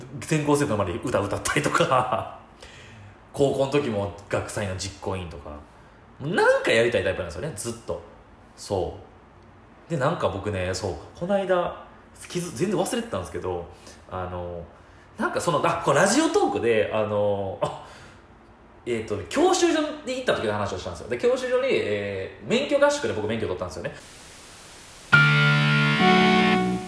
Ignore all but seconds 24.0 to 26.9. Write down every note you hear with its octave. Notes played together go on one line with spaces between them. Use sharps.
D3 A3 D5 F6
B1 F#3 D4 F#4